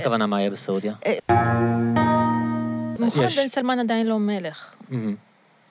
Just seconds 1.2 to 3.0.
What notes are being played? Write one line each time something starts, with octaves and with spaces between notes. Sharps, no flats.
A#2
D#4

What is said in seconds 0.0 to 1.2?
הכוונה, מה יהיה בסעודיה? אה,